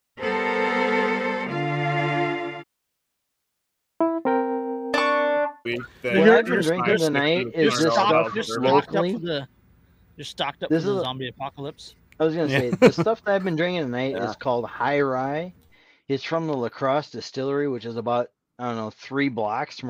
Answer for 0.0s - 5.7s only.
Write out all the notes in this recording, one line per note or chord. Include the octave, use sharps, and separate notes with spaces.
G3 B3 A4 A#4 C5
D3 F4 F5
E4
C4 A#4 G5
D4 C#6